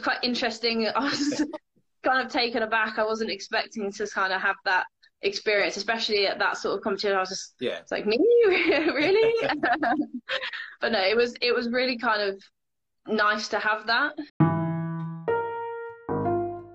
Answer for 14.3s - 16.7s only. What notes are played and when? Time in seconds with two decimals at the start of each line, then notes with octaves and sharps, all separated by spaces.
14.40 E3
15.28 A#4
16.09 G#1
16.25 F4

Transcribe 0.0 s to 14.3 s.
quite interesting. I was kind of taken aback. I wasn't expecting to kind of have that experience, especially at that sort of competition. I was just yeah, it's like me, really. but no, it was it was really kind of nice to have that.